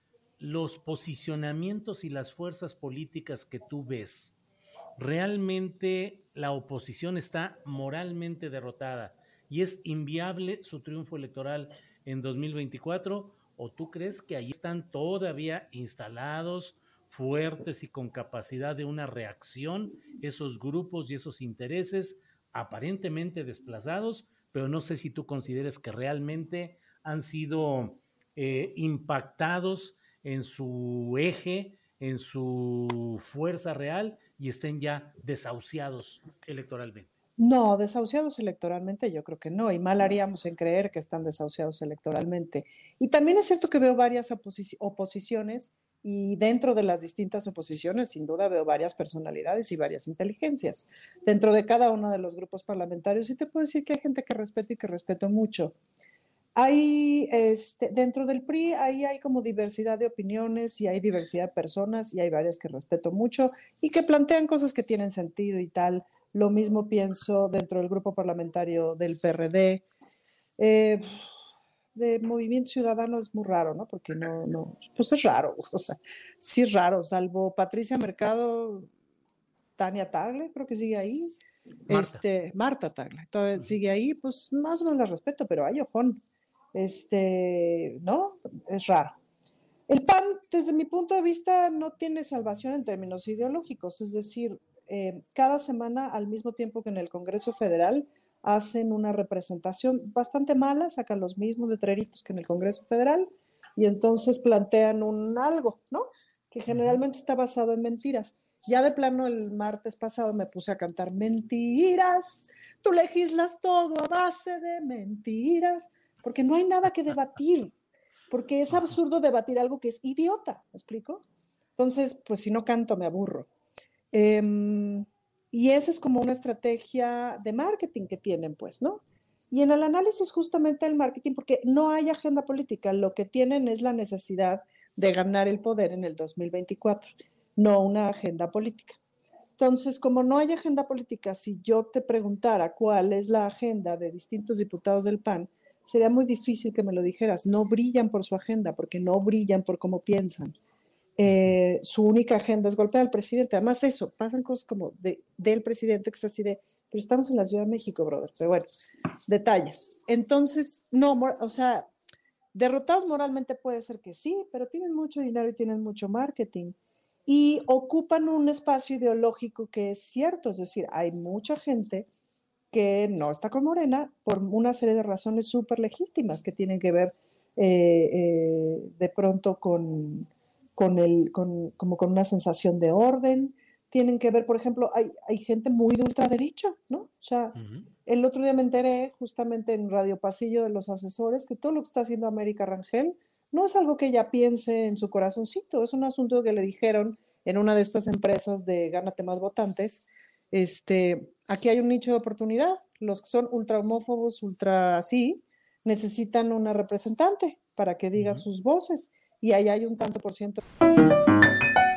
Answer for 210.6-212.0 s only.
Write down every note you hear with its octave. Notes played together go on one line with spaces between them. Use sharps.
E4
D#3
D5
G#2
A6
D#7
F#5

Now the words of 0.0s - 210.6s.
los posicionamientos y las fuerzas políticas que tú ves, ¿realmente la oposición está moralmente derrotada y es inviable su triunfo electoral en 2024? ¿O tú crees que ahí están todavía instalados, fuertes y con capacidad de una reacción esos grupos y esos intereses aparentemente desplazados? Pero no sé si tú consideres que realmente han sido eh, impactados en su eje, en su fuerza real y estén ya desahuciados electoralmente. No, desahuciados electoralmente yo creo que no, y mal haríamos en creer que están desahuciados electoralmente. Y también es cierto que veo varias oposiciones y dentro de las distintas oposiciones, sin duda, veo varias personalidades y varias inteligencias. Dentro de cada uno de los grupos parlamentarios, y te puedo decir que hay gente que respeto y que respeto mucho. Hay, este, dentro del PRI, ahí hay como diversidad de opiniones y hay diversidad de personas y hay varias que respeto mucho y que plantean cosas que tienen sentido y tal. Lo mismo pienso dentro del grupo parlamentario del PRD. Eh, de Movimiento Ciudadano es muy raro, ¿no? Porque no, no, pues es raro, o sea, sí es raro, salvo Patricia Mercado, Tania Tagle, creo que sigue ahí. Marta, este, Marta Tagle, todavía sigue ahí, pues más o menos la respeto, pero hay ojón. Este, no, es raro. El PAN, desde mi punto de vista, no tiene salvación en términos ideológicos, es decir, eh, cada semana, al mismo tiempo que en el Congreso Federal, hacen una representación bastante mala, sacan los mismos letreritos que en el Congreso Federal y entonces plantean un algo, ¿no? Que generalmente está basado en mentiras. Ya de plano el martes pasado me puse a cantar mentiras, tú legislas todo a base de mentiras, porque no hay nada que debatir, porque es absurdo debatir algo que es idiota, ¿me explico? Entonces, pues si no canto me aburro. Em, y esa es como una estrategia de marketing que tienen, pues, ¿no? Y en el análisis justamente del marketing, porque no hay agenda política, lo que tienen es la necesidad de ganar el poder en el 2024, no una agenda política. Entonces, como no hay agenda política, si yo te preguntara cuál es la agenda de distintos diputados del PAN, sería muy difícil que me lo dijeras. No brillan por su agenda, porque no brillan por cómo piensan. Eh, su única agenda es golpear al presidente. Además, eso, pasan cosas como de, del presidente que es así de, pero estamos en la Ciudad de México, brother. Pero bueno, detalles. Entonces, no, o sea, derrotados moralmente puede ser que sí, pero tienen mucho dinero y tienen mucho marketing. Y ocupan un espacio ideológico que es cierto, es decir, hay mucha gente que no está con Morena por una serie de razones súper legítimas que tienen que ver eh, eh, de pronto con con el, con, como con una sensación de orden, tienen que ver, por ejemplo, hay, hay gente muy de ultraderecha, ¿no? O sea, el otro día me enteré justamente en Radio Pasillo de los asesores que todo lo que está haciendo América Rangel no es algo que ella piense en su corazoncito, es un asunto que le dijeron en una de estas empresas de gánate más votantes, este, aquí hay un nicho de oportunidad, los que son ultra homófobos, ultra así, necesitan una representante para que diga sus voces y ahí hay un tanto por ciento